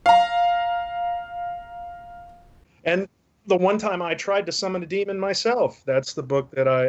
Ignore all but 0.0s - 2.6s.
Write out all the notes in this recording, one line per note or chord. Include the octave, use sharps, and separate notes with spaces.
F5 A#5